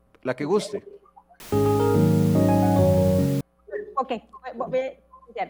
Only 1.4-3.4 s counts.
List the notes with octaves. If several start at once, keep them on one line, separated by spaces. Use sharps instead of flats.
G#1 G#2 G#3 C#4 G#4
G#4
A#4
G#2 D#3 F#3 A#3
G#1 G#2 F#3 C#4 D#5
G#5
F#5
G#1 F#2 F#3 C#5
A#4
C#3 G#3 C#4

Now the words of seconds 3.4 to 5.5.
Ok,